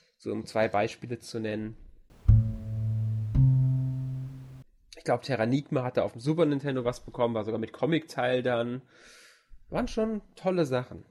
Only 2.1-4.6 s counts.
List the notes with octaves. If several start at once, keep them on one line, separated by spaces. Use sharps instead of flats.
A2
C3